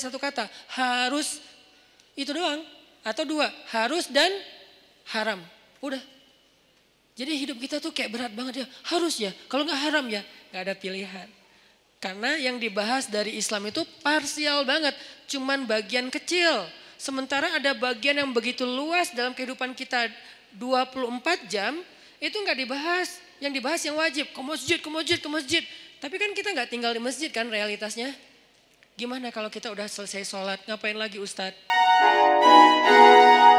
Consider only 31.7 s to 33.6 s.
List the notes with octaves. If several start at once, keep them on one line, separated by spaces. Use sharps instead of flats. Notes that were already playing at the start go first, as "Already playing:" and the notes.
Already playing: F#5 A#5
D4 F4 G#4
B3 D#4 F#4 G#5 B5
B3 F4 G#4 F#5 A#5
G#4